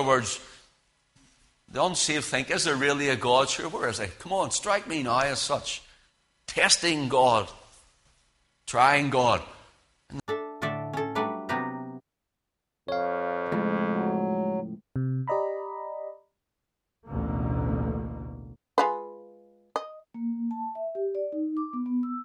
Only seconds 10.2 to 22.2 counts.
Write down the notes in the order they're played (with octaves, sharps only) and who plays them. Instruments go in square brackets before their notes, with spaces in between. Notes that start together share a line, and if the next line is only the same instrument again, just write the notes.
[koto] D4 A4 E5
A2 D3 A3 A4 D5 E5
C#4 A4
F#3 G3 A3 D4 B4
C3 F#3 B3 G4 B4 A#5
[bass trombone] F2 [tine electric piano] C#5 F5
[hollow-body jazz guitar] C#2 A2 F3 [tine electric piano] G#3
[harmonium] F#3
[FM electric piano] C3
G4 D5 D#5 A#5 B5
[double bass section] A1 D2 B2 A#3
[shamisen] G#3 F4 B4
D#5
[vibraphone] A#3
A5
E5
G4
D5
D#4
D6
B3
B3
E6